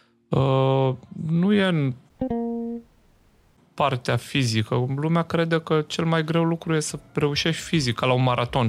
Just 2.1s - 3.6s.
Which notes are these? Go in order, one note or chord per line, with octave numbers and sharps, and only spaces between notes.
C4
A#3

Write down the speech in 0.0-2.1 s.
uh, nu e în